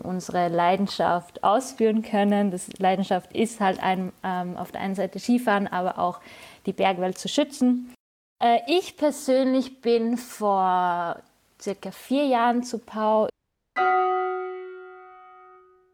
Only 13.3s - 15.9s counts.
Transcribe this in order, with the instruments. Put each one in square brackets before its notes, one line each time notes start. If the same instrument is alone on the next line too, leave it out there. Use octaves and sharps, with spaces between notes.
[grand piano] F#4 F#5 D#6 F6 B6